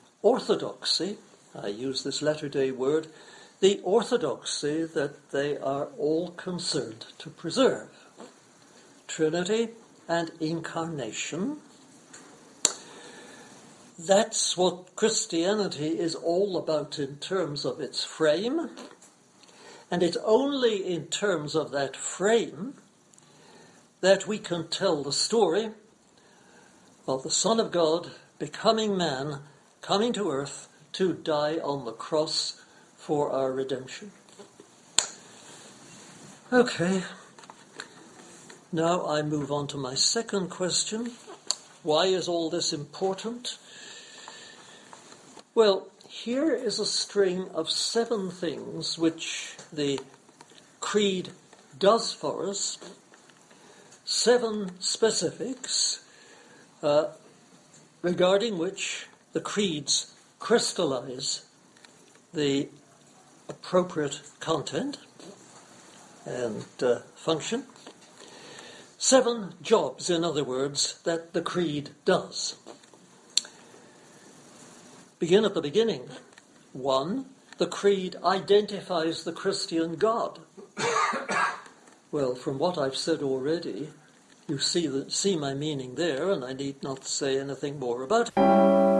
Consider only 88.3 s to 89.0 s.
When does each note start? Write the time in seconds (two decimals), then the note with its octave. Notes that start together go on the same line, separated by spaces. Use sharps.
88.37 G3 C#4 E4 G5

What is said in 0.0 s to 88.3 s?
orthodoxy, I use this latter day word the orthodoxy that they are all concerned to preserve. Trinity and incarnation. That's what Christianity is all about in terms of its frame. And it's only in terms of that frame that we can tell the story of the Son of God becoming man, coming to earth to die on the cross for our redemption. Okay, now I move on to my second question. Why is all this important? Well, here is a string of seven things which the Creed does for us, seven specifics uh, regarding which the creeds crystallize the appropriate content and uh, function. Seven jobs, in other words, that the creed does. Begin at the beginning. One, the creed identifies the Christian God. well, from what I've said already, you see, the, see my meaning there, and I need not say anything more about